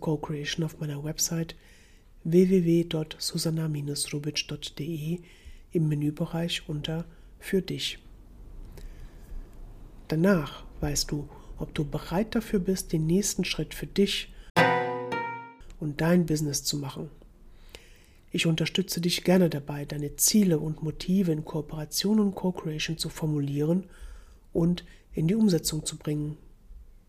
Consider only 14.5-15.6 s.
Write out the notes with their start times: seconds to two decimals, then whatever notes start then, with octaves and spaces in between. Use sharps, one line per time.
14.56 B2 B3 C4 B4 F#5 A#5
15.12 A#4